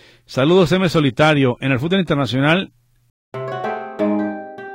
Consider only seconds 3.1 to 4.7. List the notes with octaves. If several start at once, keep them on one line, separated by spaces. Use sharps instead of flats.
C3
F#4 C#5
A3 C4 G4 G#4
G#2 G#3 D5
G4
G4